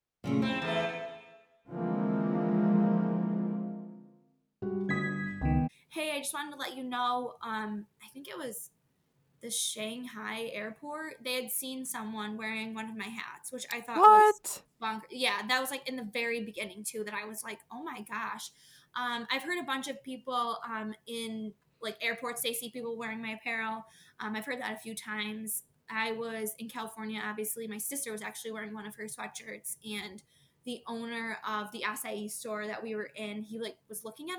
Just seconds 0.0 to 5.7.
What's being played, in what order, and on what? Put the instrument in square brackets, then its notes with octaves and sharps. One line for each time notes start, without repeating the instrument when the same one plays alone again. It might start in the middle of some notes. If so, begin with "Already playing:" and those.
[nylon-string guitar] A#2 C#3 A3
[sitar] C4 [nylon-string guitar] E4
[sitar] E2 A3
[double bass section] D3 E3 F3 G#3 A#3 C4
[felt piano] G3 F#4
[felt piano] G1 D#6 [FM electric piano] G#6 B6
[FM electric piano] C#2 D#3 [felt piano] B3 G5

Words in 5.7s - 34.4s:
Hey, I just wanted to let you know. Um, I think it was the Shanghai airport, they had seen someone wearing one of my hats, which I thought what? was bonker. Yeah, that was like in the very beginning too. That I was like, oh my gosh. Um, I've heard a bunch of people um, in like airports. They see people wearing my apparel. Um, I've heard that a few times. I was in California. Obviously, my sister was actually wearing one of her sweatshirts, and the owner of the acai store that we were in, he like was looking at